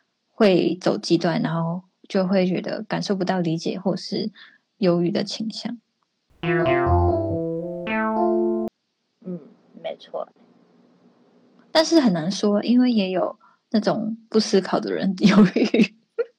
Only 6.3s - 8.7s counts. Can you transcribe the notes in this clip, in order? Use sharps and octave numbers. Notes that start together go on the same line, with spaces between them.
E3 F4
E4
C3 F4
F2 F4
F4
G2 E4
E3
F3
A3
F4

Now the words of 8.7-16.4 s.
嗯，没错。但是很难说，因为也有那种不思考的人忧郁。